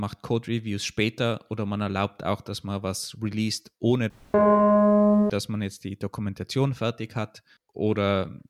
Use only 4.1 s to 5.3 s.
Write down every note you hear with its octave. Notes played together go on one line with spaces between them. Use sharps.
G#3